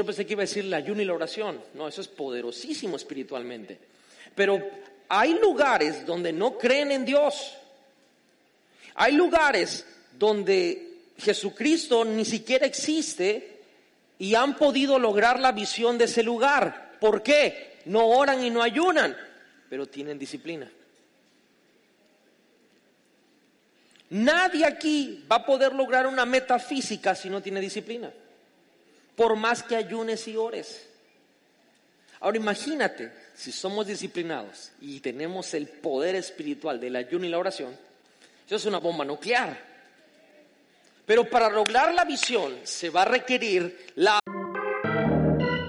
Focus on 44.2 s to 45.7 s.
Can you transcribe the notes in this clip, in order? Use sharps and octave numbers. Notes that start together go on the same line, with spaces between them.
G3 F4
G4 G#4 C5
A2 D#3 A3 A#4 E5 G5
D#2 D#3 G3 A#3 C#4 D#4
E2 B4 B5 F6